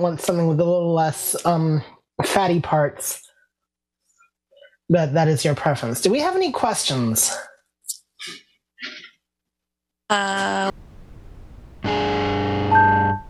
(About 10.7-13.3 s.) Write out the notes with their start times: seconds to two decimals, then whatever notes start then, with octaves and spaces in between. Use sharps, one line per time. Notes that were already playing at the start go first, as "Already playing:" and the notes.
11.84 G2 D4 G#4
12.72 A5 G6